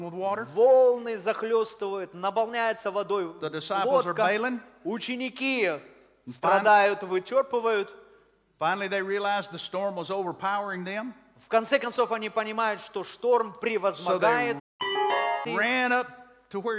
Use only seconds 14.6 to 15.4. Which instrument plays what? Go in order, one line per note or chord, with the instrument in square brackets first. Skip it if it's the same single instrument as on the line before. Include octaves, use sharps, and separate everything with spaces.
[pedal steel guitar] G4 B5
[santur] G#4
[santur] C#5 B5 [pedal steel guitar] D#5 F5 A#5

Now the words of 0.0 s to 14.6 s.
with water. Волны захлестывают, наполняется водой The disciples are лодка. bailing. Ученики страдают, вычерпывают. Finally, they realized the storm was overpowering them, В конце концов они понимают, что шторм so they превозмогает